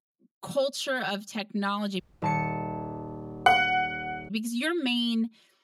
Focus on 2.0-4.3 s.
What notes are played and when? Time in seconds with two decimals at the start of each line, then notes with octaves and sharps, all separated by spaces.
2.22 D#1 A5 C#7
3.46 F#5